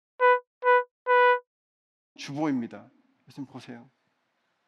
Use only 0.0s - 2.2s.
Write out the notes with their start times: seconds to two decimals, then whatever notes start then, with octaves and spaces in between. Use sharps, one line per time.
0.21 B4
0.65 B4
1.08 B4